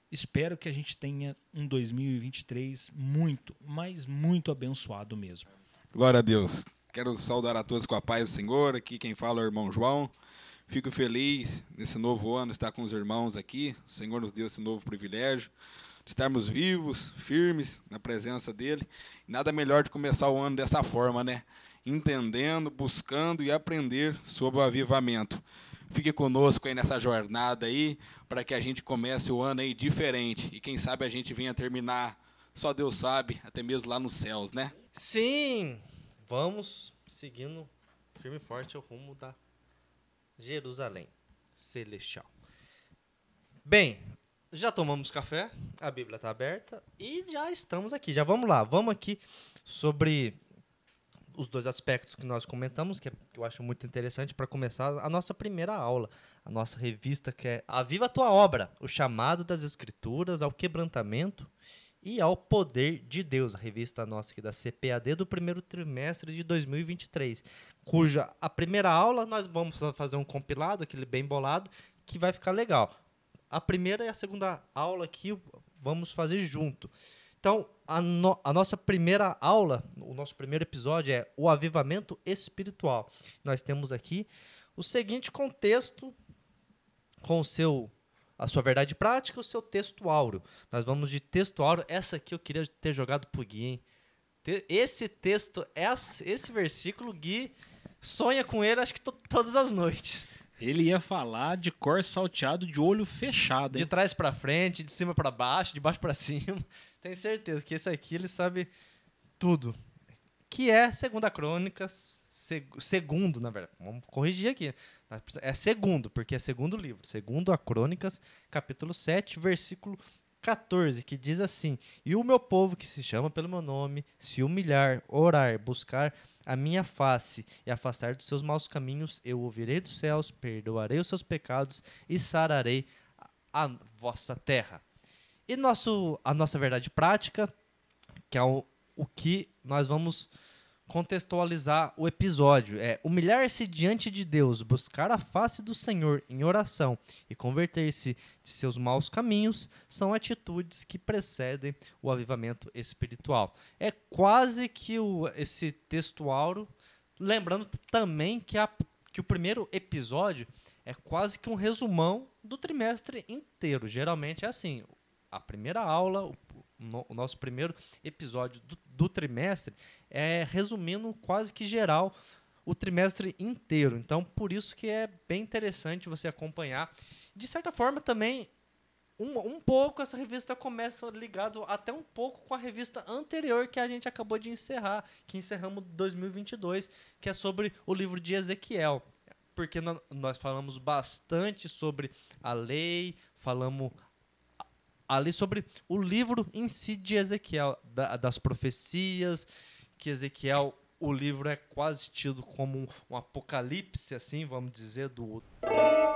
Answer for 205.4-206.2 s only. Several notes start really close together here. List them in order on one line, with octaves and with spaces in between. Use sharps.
E5 G4 A4 D#4 D4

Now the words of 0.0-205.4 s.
Espero que a gente tenha um 2023 muito, mas muito abençoado mesmo. Glória a Deus. Quero saudar a todos com a paz do Senhor. Aqui quem fala é o irmão João. Fico feliz nesse novo ano estar com os irmãos aqui. O Senhor nos deu esse novo privilégio de estarmos vivos, firmes na presença dele. Nada melhor de começar o ano dessa forma, né? Entendendo, buscando e aprender sobre o avivamento. Fique conosco aí nessa jornada aí, para que a gente comece o ano aí diferente. E quem sabe a gente venha terminar, só Deus sabe, até mesmo lá nos céus, né? Sim! Vamos seguindo firme e forte o rumo da Jerusalém Celestial. Bem, já tomamos café, a Bíblia está aberta e já estamos aqui. Já vamos lá, vamos aqui sobre os dois aspectos que nós comentamos, que, é, eu acho muito interessante para começar a nossa primeira aula, a nossa revista que é A Viva Tua Obra, o chamado das Escrituras ao quebrantamento e ao poder de Deus, a revista nossa aqui da CPAD do primeiro trimestre de 2023, cuja a primeira aula nós vamos fazer um compilado, aquele bem bolado, que vai ficar legal. A primeira e a segunda aula aqui vamos fazer junto. Então, a, no, a, nossa primeira aula, o nosso primeiro episódio é o avivamento espiritual. Nós temos aqui o seguinte contexto com o seu a sua verdade prática, o seu texto áureo. Nós vamos de texto áureo. Essa aqui eu queria ter jogado pro Gui, hein? Esse texto, esse versículo, Gui sonha com ele acho que todas as noites. Ele ia falar de cor salteado de olho fechado. Hein? De trás para frente, de cima para baixo, de baixo para cima. Tenho certeza que esse aqui ele sabe tudo. Que é Segunda Crônicas, seg segundo, na verdade. Vamos corrigir aqui. É segundo, porque é segundo livro. Segundo a Crônicas, capítulo 7, versículo 14, que diz assim: E o meu povo que se chama pelo meu nome, se humilhar, orar, buscar a minha face e afastar dos seus maus caminhos, eu ouvirei dos céus, perdoarei os seus pecados e sararei a vossa terra. E nosso, a nossa verdade prática, que é o, o que nós vamos contextualizar o episódio, é humilhar-se diante de Deus, buscar a face do Senhor em oração e converter-se de seus maus caminhos são atitudes que precedem o avivamento espiritual. É quase que o, esse texto lembrando também que, a, que o primeiro episódio é quase que um resumão do trimestre inteiro. Geralmente é assim a primeira aula, o, o nosso primeiro episódio do, do, trimestre, é resumindo quase que geral o trimestre inteiro. Então, por isso que é bem interessante você acompanhar. De certa forma, também um, um pouco essa revista começa ligado até um pouco com a revista anterior que a gente acabou de encerrar, que encerramos 2022, que é sobre o livro de Ezequiel. Porque nó- nós falamos bastante sobre a lei, falamos ali sobre o livro em si de Ezequiel, da- das profecias, que Ezequiel, o livro é quase tido como um, um apocalipse, assim, vamos dizer, do,